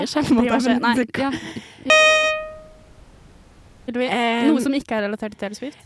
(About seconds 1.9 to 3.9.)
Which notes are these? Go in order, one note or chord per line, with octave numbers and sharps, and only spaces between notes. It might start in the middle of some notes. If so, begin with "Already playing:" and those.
Already playing: D#5